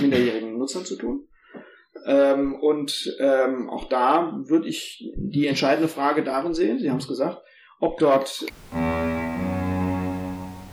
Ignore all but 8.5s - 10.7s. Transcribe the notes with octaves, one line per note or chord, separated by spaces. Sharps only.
E2
F#2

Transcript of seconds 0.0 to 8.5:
minderjährigen Nutzern zu tun. Ähm, und ähm, auch da würde ich die entscheidende Frage darin sehen, Sie haben es gesagt, ob dort